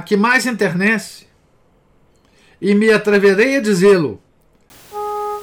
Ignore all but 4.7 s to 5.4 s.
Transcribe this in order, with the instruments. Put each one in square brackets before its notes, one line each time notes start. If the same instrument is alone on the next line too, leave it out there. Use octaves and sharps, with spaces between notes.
[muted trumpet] G#4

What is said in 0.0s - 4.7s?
que mais enternece, e me atreverei a dizê-lo,